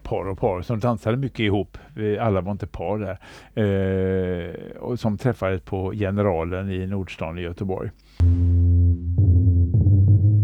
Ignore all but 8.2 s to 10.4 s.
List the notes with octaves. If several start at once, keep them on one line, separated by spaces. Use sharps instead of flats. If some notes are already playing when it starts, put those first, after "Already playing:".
Already playing: F2
G2
F2
G#2
G2
G#2